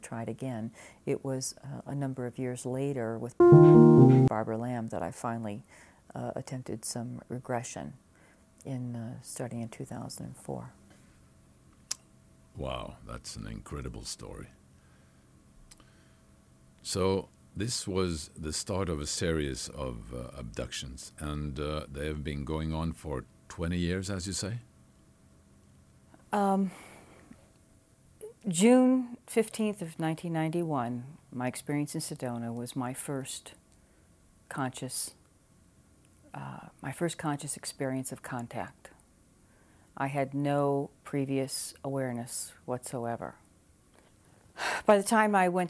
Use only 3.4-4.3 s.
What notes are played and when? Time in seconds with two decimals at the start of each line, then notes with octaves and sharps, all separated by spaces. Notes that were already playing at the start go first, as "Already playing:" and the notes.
Already playing: F4
3.52 D#3
3.74 A#3
3.97 C3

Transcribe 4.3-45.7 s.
Barbara Lamb that I finally uh, attempted some regression, in uh, starting in 2004. Wow, that's an incredible story. So, this was the start of a series of uh, abductions, and uh, they have been going on for 20 years, as you say? Um, June 15th of 1991, my experience in Sedona was my first conscious, uh, my first conscious experience of contact. I had no previous awareness whatsoever. By the time I went